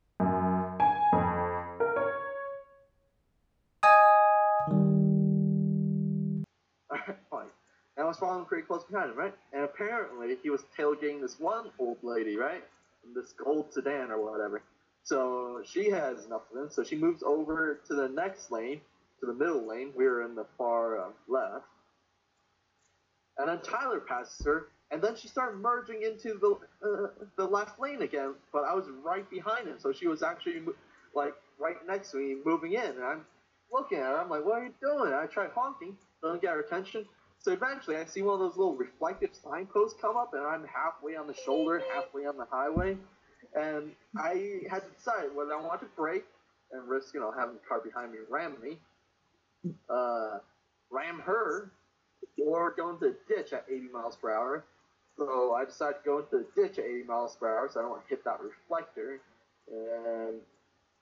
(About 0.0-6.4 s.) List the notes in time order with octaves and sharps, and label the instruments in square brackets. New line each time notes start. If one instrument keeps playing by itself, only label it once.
[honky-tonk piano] F#2
G#5
F2
A#4
C#5
[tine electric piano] D#5 G#5 D#6
D#3 G3